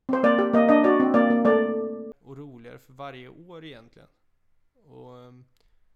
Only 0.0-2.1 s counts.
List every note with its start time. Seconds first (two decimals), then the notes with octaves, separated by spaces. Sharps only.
0.09 C4 C5
0.23 A#3 D5
0.39 G4
0.53 A#3 D#5
0.69 D4 D#5
0.84 F#4 D5
1.00 C4
1.14 A#3 D5
1.30 A#3
1.45 A3 D5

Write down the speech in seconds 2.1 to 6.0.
och roligare för varje år egentligen. Och ehm,